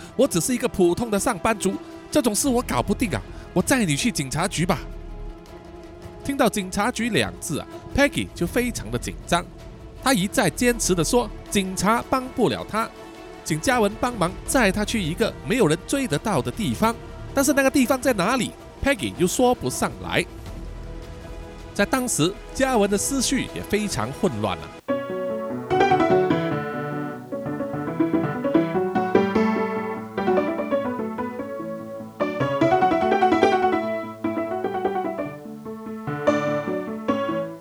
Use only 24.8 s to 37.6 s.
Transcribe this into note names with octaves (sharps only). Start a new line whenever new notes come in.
B2 C#4 C#5
F#3
A3
B2
D3 F#4 F#5
G4 G5
D3 F#4 F#5
E4 E5
D3 F#3 F#4
D3 E3 E4
D3 A3 D4
B2
F#3
B2
A3 C#4
D3 D4
A3
C#4
B2 D3 D4
E3 E4
B2
E3 E4
E3 G3 E4
D3 D4
D3 B3
C#4
E3 G3 E4
F#3 G3 F#4
A2 F#3 F#4
A2 G3 G4
G3 A3 A4
G3
A2
A2
G3 G4
F#3 F#4
A2 D4 D5
E4 E5
A3 D4 D5
C#4 C#5
A2
B3 B4
F#3 A3 A4
A3 B3 B4
A2 C#4 C#5
E3
A2
A2
F#3 D4 D5
C#3 C#4 C#5
C#3 E4 E5
F#4 F#5
F#3 F#4 F#5
E4 E5
A3 F#4 F#5
G4 G5
A3 F#4 F#5
E4 E5
A3 G4 G5
F#4 F#5
A3 F#4 F#5
E4 E5
A2
A2
A2 E4 E5
E4 E5
A3
F#4 F#5
G3 G4 G5
F#4 F#5
G3 G4 G5
F#4 F#5
G3 E4 E5
D4 D5
D3
A3
A3
A3
D3
A2 D4 D5
A2
F#3
A3
A2 C#4 C#5
E3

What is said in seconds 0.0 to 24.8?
我只是一个普通的上班族，这种事我搞不定啊，我载你去警察局吧。” 听到“警察局”两字啊，Peggy 就非常的紧张，他一再坚持的说：“警察帮不了他，请嘉文帮忙载他去一个没有人追得到的地方，但是那个地方在哪里？”Peggy 又说不上来。在当时，嘉文的思绪也非常混乱了。